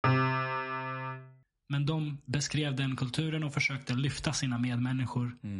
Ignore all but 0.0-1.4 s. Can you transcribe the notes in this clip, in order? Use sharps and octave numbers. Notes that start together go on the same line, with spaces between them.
C3